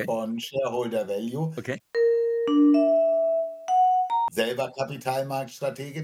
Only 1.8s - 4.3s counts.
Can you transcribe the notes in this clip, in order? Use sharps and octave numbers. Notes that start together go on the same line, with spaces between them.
A#4
D4
E5
F#5
A#5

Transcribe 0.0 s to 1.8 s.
von Shareholder Value, okay.